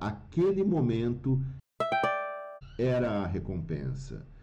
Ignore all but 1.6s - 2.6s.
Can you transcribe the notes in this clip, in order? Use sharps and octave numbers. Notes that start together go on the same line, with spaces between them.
E5
G5
D5